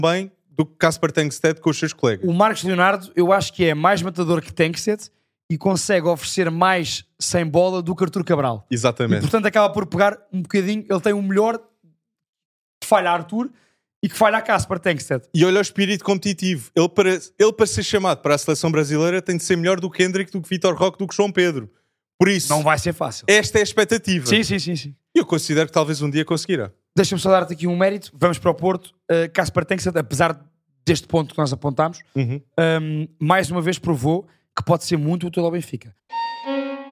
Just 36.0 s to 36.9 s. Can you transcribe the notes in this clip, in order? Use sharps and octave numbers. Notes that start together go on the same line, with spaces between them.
A#5
C4 C#4